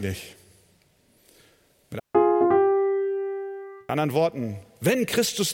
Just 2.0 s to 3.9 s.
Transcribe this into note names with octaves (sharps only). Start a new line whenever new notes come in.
F4 G#4
F4
G4